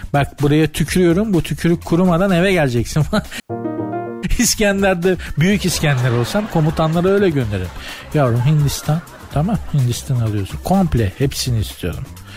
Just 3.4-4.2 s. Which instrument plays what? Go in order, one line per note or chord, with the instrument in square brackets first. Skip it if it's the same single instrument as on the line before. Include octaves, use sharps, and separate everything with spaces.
[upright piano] A#2 G3 A#3 F4
D#4
A#2 G3 A#3 D#4
F4
A#3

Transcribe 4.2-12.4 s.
İskender'de büyük İskender olsam komutanları öyle gönderirim. Yavrum Hindistan Tamam Hindistan alıyorsun. Komple hepsini istiyorum.